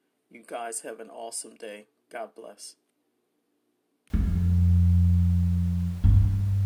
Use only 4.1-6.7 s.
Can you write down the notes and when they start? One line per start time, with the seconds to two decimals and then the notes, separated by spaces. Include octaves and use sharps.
4.14 F2
6.04 G2